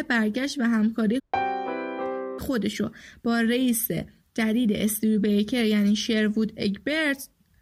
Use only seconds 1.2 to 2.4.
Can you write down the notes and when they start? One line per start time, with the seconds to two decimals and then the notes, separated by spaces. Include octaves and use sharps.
1.34 G3 C4 F#4 G5
1.66 G3 C4 E4 B4
1.97 G3 C4 G4 C5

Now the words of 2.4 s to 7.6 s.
خودشو با رئیس جدید استودیو بیکر یعنی شروود اگبرت